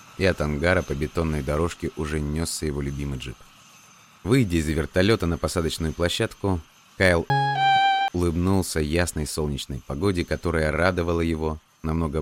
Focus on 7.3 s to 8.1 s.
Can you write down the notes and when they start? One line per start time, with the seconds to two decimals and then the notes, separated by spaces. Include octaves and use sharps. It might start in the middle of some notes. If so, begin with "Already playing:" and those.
Already playing: C#3 G#5
7.58 G5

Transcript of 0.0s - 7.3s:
и от ангара по бетонной дорожке уже несся его любимый джип. Выйдя из вертолета на посадочную площадку, Кайл